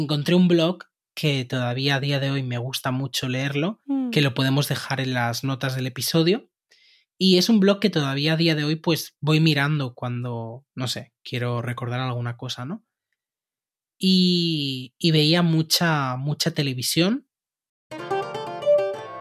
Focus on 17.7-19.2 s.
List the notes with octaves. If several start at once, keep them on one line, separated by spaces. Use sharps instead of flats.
D#4
D3 F3 A3 F4
G4
A#4
A4
F4
D5
G4
A2 F3 A3 A4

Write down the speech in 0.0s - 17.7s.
encontré un blog que todavía a día de hoy me gusta mucho leerlo, mm. que lo podemos dejar en las notas del episodio, y es un blog que todavía a día de hoy pues voy mirando cuando, no sé, quiero recordar alguna cosa, ¿no? Y, y veía mucha, mucha televisión.